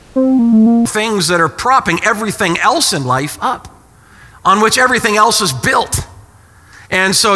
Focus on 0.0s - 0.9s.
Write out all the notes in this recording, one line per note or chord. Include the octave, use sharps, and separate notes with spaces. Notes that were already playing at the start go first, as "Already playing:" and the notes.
C4
A#3
A3
A#3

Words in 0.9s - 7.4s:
things that are propping everything else in life up, on which everything else is built. And so